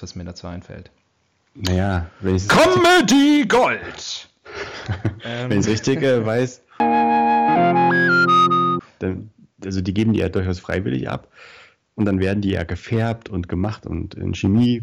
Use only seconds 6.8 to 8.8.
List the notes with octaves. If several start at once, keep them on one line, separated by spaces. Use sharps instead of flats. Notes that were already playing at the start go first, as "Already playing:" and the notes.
Already playing: A#3 D#4 G#5
D#3
C3 F3 F5
G#5
G#6
F6
D#6
D#6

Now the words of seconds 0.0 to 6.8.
was mir dazu einfällt. Naja, wenn ich Comedy Gold! wenn ich es richtig äh, weiß,